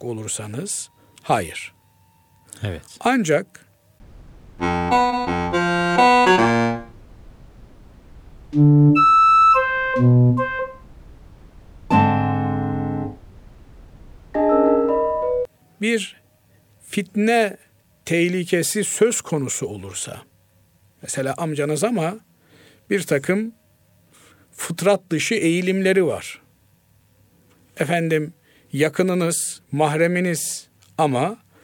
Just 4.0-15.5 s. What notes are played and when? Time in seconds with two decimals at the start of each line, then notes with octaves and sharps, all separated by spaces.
4.61 F2
4.91 B3
5.12 B3
5.27 F2
5.53 F3
5.98 B3
6.26 F#3
6.38 A#2
8.55 D3
8.95 E6
9.55 C5
9.98 B2
10.38 C5
11.90 G#2 D3 G#3 C4 D5 A5
14.34 D4 G#4 D#5 G#5 A5 A#6
14.49 C#4 A#4 C#5 E6
14.64 D#4 A#4
14.88 D5 D#5 B5
15.22 B4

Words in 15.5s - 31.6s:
bir fitne tehlikesi söz konusu olursa mesela amcanız ama bir takım fıtrat dışı eğilimleri var. Efendim yakınınız, mahreminiz ama